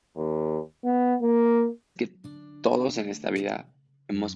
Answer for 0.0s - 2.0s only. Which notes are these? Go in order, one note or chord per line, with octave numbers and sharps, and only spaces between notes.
D#2
B3
A#3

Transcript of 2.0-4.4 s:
que todos en esta vida hemos